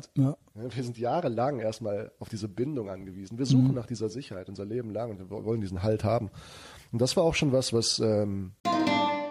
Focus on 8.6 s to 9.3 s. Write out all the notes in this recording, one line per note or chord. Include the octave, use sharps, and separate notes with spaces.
F4
D#4
C4
D4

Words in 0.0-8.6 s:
Sind, ja. ja, Wir sind jahrelang erstmal auf diese Bindung angewiesen. Wir suchen Mhm. nach dieser Sicherheit unser Leben lang und wir wollen diesen Halt haben. Und das war auch schon was, was ähm,